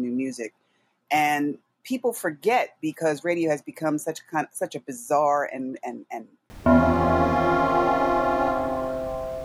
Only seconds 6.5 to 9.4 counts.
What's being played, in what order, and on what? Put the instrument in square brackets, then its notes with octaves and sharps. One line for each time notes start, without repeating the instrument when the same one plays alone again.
[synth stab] E2 [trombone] C3 [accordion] D#3 C#4 F4